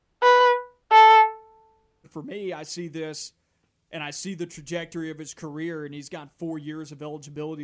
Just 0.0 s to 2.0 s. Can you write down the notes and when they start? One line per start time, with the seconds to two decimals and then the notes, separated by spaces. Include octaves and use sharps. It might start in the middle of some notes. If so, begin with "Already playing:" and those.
0.23 B4
0.92 A4